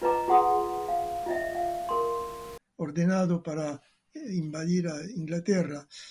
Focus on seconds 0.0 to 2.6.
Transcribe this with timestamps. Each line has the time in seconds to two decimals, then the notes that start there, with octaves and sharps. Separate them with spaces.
0.02 F4 B4 D#5 A#5 D6
0.28 F4 G#4 F#5 C6 D#6
0.88 F5
1.26 F4 D#5 E5
1.55 F5
1.89 A#4 C6